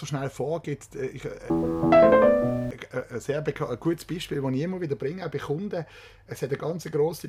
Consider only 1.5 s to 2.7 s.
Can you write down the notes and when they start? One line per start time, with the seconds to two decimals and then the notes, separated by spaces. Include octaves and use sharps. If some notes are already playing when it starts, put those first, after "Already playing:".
Already playing: E2
1.63 B3
1.82 E2
1.92 E5
2.02 A3 C5
2.12 C5
2.22 B3 D5
2.42 B2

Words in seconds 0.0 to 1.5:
so schnell vorgeht. Äh, ich, äh,